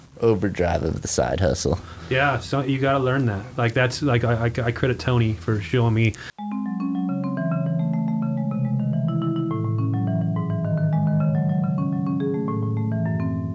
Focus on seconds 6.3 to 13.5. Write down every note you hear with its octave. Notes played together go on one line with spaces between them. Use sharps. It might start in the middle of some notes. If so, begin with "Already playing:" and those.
G#3
C4
F#3
C#4
F#3
C#3
C4
E3
C#3
E3
A3
A3
A3
C#3
G#3
C3
G#3
D#3
E3
E4
E4
E4
A2
A2
C#4
F#3
E3
E3
G#2
E3
D#3
D#3
G#3
D#3
C#3
F#3
F#3
C#3
C#4
F#3
C#4
G#4
A3
A2
A2
A3
E3
F#2
C4